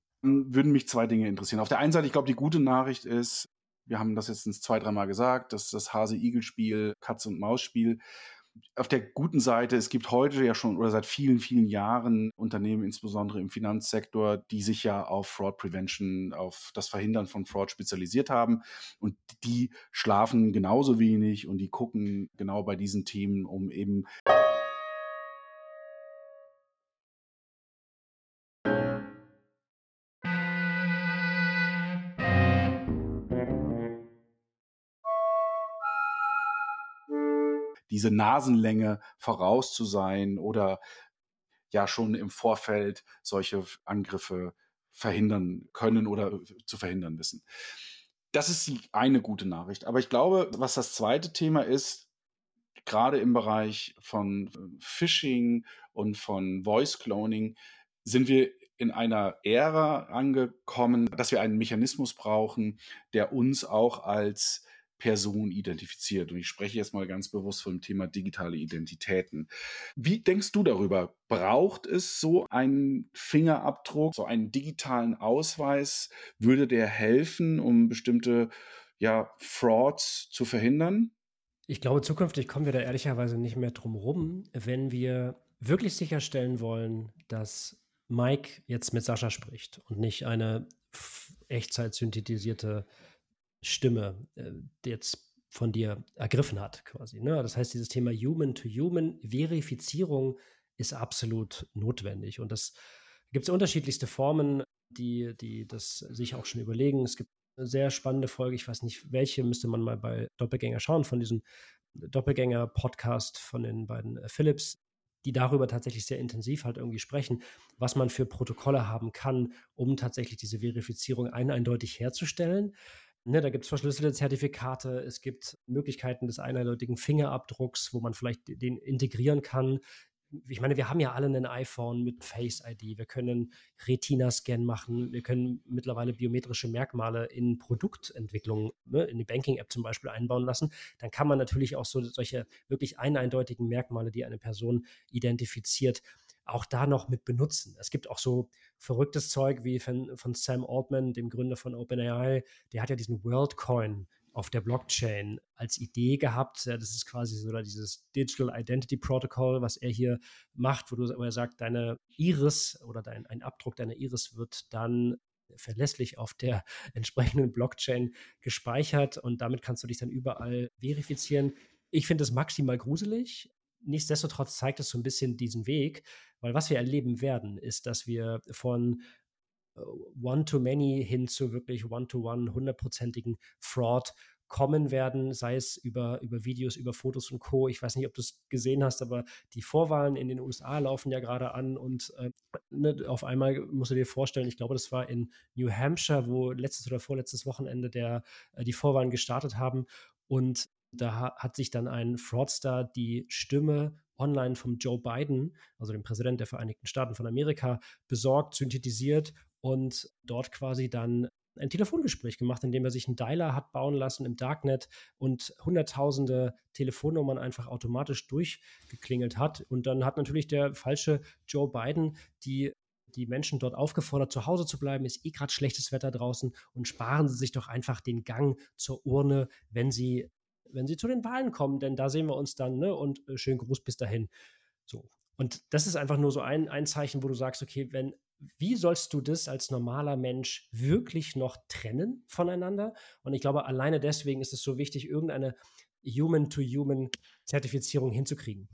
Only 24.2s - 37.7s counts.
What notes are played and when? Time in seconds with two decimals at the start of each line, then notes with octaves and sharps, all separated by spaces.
24.26 C#5 D#5
28.65 B1 G#2 C#4 G6
30.25 F3 B4
32.20 F#2 B2 G3 C4 D#5 F5
32.88 G#1 D#2
33.30 F2 B2
33.47 D2 C3
33.70 A#2
35.04 E5 C#6
35.81 G#5 E6 F6
37.08 D4 A4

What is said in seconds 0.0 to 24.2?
würden mich zwei Dinge interessieren. Auf der einen Seite, ich glaube, die gute Nachricht ist, wir haben das jetzt zwei, dreimal gesagt, dass das Hase-Igel-Spiel, Katz- und Maus-Spiel auf der guten Seite, es gibt heute ja schon oder seit vielen, vielen Jahren Unternehmen, insbesondere im Finanzsektor, die sich ja auf Fraud Prevention, auf das Verhindern von Fraud spezialisiert haben. Und die schlafen genauso wenig und die gucken genau bei diesen Themen, um eben